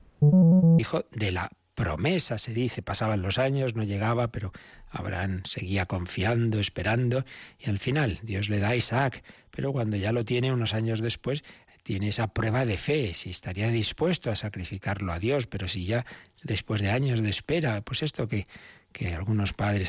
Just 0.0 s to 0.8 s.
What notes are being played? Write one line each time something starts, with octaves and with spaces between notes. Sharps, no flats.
D3
F#3
E3
F#3
E3